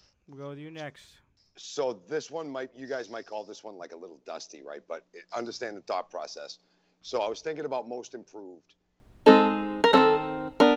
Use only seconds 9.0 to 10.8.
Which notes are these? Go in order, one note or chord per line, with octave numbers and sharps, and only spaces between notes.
G#3 C4 D#4 A4
A#4
D#3 G3 C4 A4
B3 D4 A#4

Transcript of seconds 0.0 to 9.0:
We'll go with you next. So this one might you guys might call this one like a little dusty, right? But understand the thought process. So I was thinking about most improved,